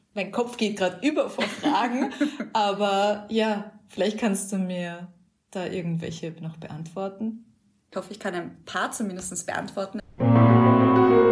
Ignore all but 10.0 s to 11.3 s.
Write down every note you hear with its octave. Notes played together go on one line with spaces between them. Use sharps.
A#2 C4
A2
F#4
C4
C4
F#4
A#3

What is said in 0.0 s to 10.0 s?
mein Kopf geht gerade über vor Fragen. aber ja, vielleicht kannst du mir da irgendwelche noch beantworten. Ich hoffe, ich kann ein paar zumindest beantworten.